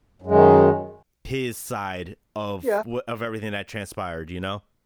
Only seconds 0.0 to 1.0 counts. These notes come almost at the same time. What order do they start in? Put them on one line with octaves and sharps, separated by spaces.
F#2 G#3 D#3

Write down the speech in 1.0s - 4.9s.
his side of Yeah. of everything that transpired. You know?